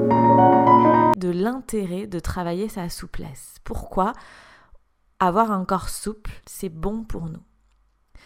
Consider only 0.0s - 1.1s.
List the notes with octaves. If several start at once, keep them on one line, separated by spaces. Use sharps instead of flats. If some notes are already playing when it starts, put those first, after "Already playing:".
Already playing: A#2 G#3 C#4
A#2 A#5
A#5
C#4
F#5
A#2
A#5
A#2 B5
D#4
A#5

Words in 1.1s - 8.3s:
de l'intérêt de travailler sa souplesse. Pourquoi avoir un corps souple, c'est bon pour nous?